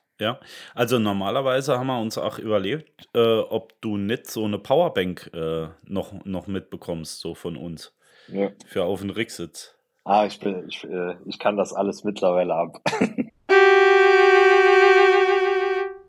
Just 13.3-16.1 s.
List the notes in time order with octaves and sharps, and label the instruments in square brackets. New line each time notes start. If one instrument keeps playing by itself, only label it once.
[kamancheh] F#4 G4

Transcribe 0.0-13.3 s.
Ja, also normalerweise haben wir uns auch überlegt, äh, ob du nicht so eine Powerbank äh, noch, noch mitbekommst, so von uns, Ja. für auf den Rücksitz. Ah, ich bin, ich, äh, ich kann das alles mittlerweile ab.